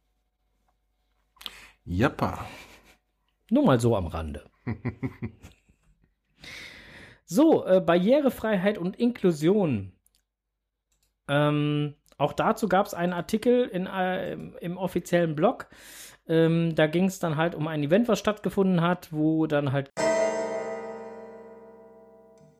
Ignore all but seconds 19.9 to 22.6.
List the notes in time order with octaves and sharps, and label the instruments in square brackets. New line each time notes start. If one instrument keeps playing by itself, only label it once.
[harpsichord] C2 C3 A3 D#4 C6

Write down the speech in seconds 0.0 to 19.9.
Jappa. Nur mal so am Rande. so, äh, Barrierefreiheit und Inklusion. Ähm, auch dazu gab es einen Artikel in, äh, im, im offiziellen Blog. Ähm, da ging es dann halt um ein Event, was stattgefunden hat, wo dann halt